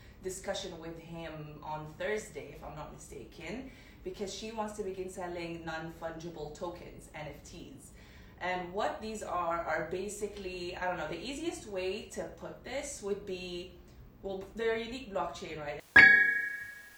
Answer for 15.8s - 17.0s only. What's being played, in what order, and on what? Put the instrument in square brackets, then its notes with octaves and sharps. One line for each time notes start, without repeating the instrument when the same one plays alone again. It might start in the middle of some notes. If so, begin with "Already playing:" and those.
[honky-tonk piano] G#6 A#6 C#7